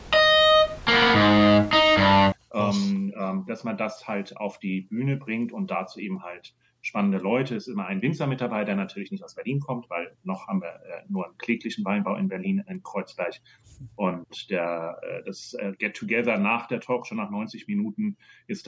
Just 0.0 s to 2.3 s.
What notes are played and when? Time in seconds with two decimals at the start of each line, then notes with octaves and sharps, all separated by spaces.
0.14 D#5
0.88 A#3 B3
1.14 G#2
1.73 D#4
1.97 G2